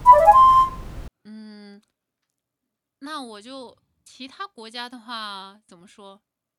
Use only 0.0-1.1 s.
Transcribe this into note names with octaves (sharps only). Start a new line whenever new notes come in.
B5
D5
E5
G#5
C6